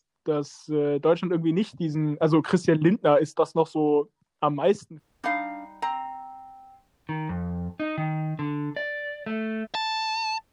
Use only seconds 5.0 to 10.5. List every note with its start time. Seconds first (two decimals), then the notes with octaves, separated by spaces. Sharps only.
5.24 G3 D4 D#4 F5 F#5
5.82 C4 A#5
7.09 D#3
7.29 F2
7.80 D#4
7.98 D#3
8.39 D3
8.76 D5
9.26 A3
9.75 A5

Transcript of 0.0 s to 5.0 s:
dass äh, Deutschland irgendwie nicht diesen, also Christian Lindner ist das noch so am meisten,